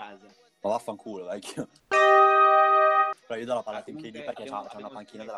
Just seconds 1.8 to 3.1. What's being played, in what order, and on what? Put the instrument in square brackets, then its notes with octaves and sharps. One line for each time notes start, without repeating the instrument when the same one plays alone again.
[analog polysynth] G4 D#5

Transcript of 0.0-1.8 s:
Ma vaffanculo, vecchio.